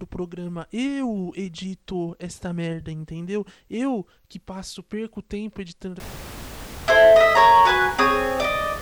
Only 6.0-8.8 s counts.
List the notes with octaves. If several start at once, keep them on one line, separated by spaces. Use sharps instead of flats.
E4 A4 C5
D#5 E5
A#4 C#5 A#5
F#4 B4 G#5 F#6
C4 G#4 C#5 D#6
D5 D#5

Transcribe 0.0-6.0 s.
do programa, eu edito esta merda, entendeu? Eu que passo, perco tempo editando